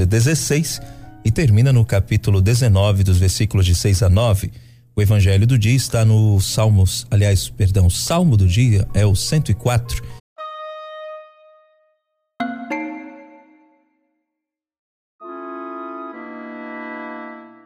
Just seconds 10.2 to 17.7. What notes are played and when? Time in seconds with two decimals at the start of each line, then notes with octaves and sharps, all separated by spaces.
10.38 D#5
12.40 A#3 C4 F5 F#6
12.70 D#4 C#5 A5 C7 D7
15.22 A3 C#4 E4 F4 D#6
16.14 B2 A#3 D4 E4